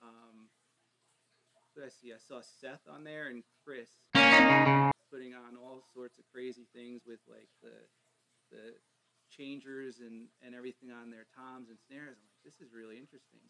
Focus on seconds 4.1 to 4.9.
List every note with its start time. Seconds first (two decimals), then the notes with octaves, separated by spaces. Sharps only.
4.15 A#3 C#4
4.32 D#4
4.49 C#3
4.66 C#3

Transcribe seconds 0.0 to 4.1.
Um, what did I see? I saw Seth on there and Chris